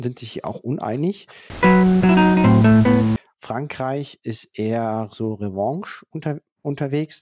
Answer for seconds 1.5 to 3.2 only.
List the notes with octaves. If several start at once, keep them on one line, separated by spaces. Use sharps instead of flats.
F#3 B4
F#3
E4
D#4
D#4
A2 C4
A3
A2 B3